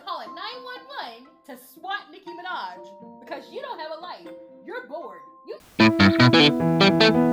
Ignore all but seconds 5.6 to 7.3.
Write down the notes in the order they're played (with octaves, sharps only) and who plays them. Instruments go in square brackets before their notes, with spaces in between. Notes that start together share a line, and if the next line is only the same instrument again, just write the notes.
[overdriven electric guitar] A2 [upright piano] E4
[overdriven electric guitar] G2
[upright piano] E4
[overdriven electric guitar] B2
[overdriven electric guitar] E3 [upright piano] B3
[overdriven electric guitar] D3
[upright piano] E3
[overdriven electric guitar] G3
[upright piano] E3
[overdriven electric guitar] A3
[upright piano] B3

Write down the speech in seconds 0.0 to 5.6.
calling 911 to swat Nicki Minaj because you don't have a life. You're bored. You